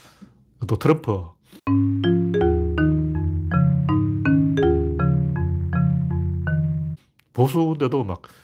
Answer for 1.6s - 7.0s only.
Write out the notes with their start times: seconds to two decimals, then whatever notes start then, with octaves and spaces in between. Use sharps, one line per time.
1.67 G#2 C#4
2.04 F3 F4
2.34 G#4
2.41 D#2 F4
2.78 D#3 D#4
3.15 F2
3.52 C#3 F3
3.89 G#2 D#4
4.25 D#3 C#4
4.57 G#4
4.63 D#2 F4
4.99 C#3 F3
5.36 F2
5.73 C#3 F3
6.10 F2
6.47 D#3